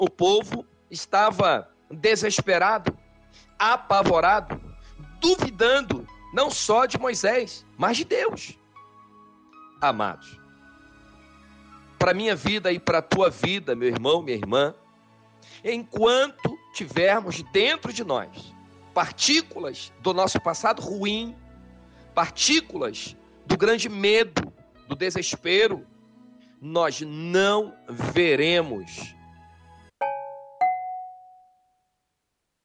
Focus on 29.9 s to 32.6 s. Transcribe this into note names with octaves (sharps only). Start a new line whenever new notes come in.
C#5 G#5 A5
F#5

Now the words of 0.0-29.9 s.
o povo estava desesperado, apavorado, duvidando não só de Moisés, mas de Deus. Amados, para minha vida e para a tua vida, meu irmão, minha irmã, enquanto tivermos dentro de nós partículas do nosso passado ruim, partículas do grande medo, do desespero, nós não veremos